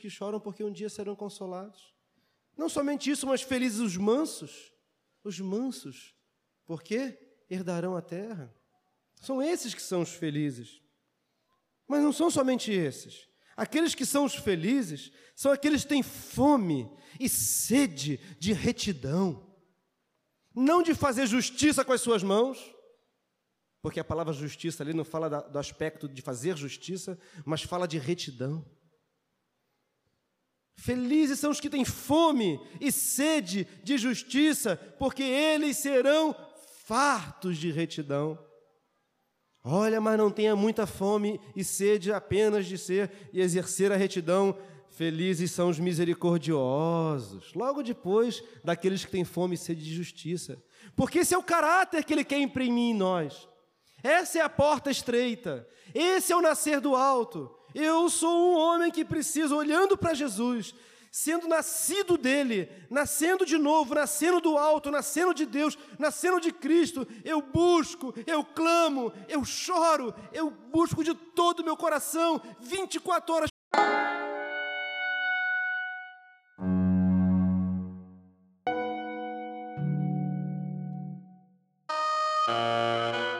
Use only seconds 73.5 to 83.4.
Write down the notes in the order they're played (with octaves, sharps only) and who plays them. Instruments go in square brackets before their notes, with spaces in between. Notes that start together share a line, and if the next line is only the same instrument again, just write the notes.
[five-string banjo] D4 G#4 [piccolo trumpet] F4
[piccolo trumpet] F#5
[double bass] F#2
[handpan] A3 D#4 B4 [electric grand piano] F#5
[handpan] D3 F#3
[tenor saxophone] D#5
A#2
B3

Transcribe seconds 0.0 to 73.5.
que choram, porque um dia serão consolados. Não somente isso, mas felizes os mansos. Os mansos, porque herdarão a terra. São esses que são os felizes. Mas não são somente esses. Aqueles que são os felizes são aqueles que têm fome e sede de retidão não de fazer justiça com as suas mãos, porque a palavra justiça ali não fala do aspecto de fazer justiça, mas fala de retidão. Felizes são os que têm fome e sede de justiça, porque eles serão fartos de retidão. Olha, mas não tenha muita fome e sede apenas de ser e exercer a retidão felizes são os misericordiosos, logo depois daqueles que têm fome e sede de justiça. Porque esse é o caráter que ele quer imprimir em nós. Essa é a porta estreita. Esse é o nascer do alto. Eu sou um homem que precisa, olhando para Jesus, sendo nascido dele, nascendo de novo, nascendo do alto, nascendo de Deus, nascendo de Cristo, eu busco, eu clamo, eu choro, eu busco de todo o meu coração, 24 horas